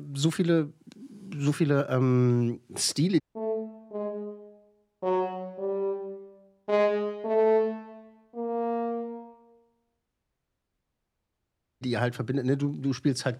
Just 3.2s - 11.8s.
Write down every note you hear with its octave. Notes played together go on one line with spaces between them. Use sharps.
A3
G#3
F#3
G3
G#3
A3
A#3